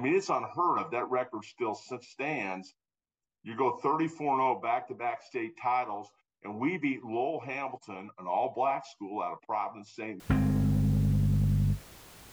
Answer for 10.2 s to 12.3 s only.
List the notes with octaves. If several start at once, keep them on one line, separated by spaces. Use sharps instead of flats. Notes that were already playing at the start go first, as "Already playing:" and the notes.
G1 G#3 C4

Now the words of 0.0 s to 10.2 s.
I mean, it's unheard of. That record still stands. You go 34 0 back to back state titles, and we beat Lowell Hamilton, an all black school out of Providence St.